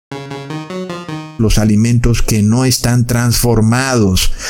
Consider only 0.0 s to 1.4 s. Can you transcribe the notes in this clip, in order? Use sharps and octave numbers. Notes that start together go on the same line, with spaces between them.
C#3
C#3
D#3
F#3
F3
D#3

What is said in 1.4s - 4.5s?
los alimentos que no están transformados